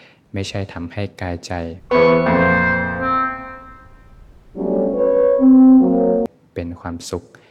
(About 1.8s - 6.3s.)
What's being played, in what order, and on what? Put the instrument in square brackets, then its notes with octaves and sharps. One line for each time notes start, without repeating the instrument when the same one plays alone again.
[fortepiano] E2 B3 [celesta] B4 C5 [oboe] C#6
[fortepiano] F2 A#2 [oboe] C5 [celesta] E5
[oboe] C4
[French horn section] F#3 G3 A3 B3 C#4 D4
B4 C#5
C4
F#3 A#3